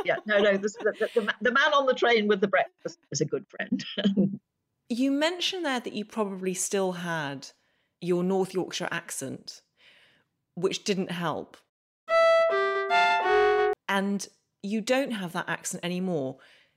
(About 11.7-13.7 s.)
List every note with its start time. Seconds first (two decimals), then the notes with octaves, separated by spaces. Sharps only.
12.09 E5
12.51 G4
12.91 F5 A5
13.22 F#4 G#4